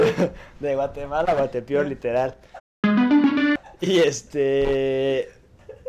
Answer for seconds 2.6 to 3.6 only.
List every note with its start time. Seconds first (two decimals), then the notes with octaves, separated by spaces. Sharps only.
2.84 G#3
2.97 B3
3.11 D4
3.24 C#4
3.37 D4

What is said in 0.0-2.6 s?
de Guatemala a Guatepeor, literal.